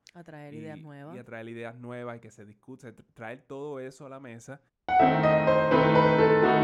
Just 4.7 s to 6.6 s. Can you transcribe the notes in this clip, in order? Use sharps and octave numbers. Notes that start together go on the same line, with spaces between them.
F#5
D#3 A3 C4 D#4 E5
D#5
C5
D#3 A3 C4 D#4 B4
B4
A4
D#3 A3 D#4 F#4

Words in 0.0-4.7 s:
A traer ideas nuevas. Y a traer ideas nuevas y que se discute, traer todo eso a la mesa